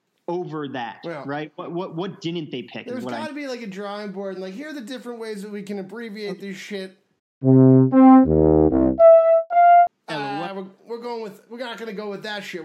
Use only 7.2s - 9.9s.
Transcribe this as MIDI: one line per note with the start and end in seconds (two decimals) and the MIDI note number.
7.43 7.83 48
7.92 8.20 60
8.25 8.68 39
8.70 8.88 36
9.00 9.37 76
9.51 9.82 77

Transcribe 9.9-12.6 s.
Uh, we're, we're going with. We're not going to go with that shit.